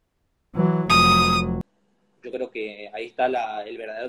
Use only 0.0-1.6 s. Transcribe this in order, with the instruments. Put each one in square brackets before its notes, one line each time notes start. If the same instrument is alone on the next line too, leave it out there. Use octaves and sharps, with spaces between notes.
[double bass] E3 F#3
[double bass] F1 F#3 [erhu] D#6